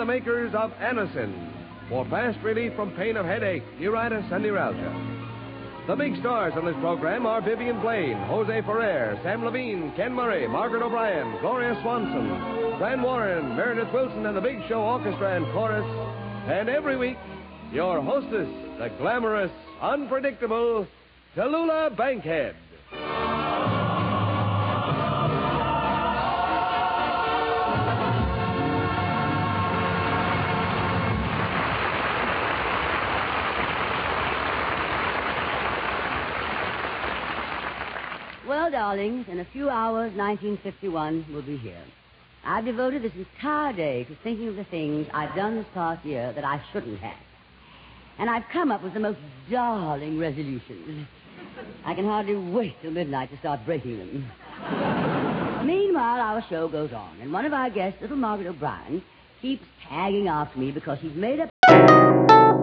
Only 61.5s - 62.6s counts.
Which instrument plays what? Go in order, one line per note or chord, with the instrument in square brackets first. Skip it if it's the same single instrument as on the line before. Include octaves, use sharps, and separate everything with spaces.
[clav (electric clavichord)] F#5
C2 C3 D#3 F#3 E5
D#5
A4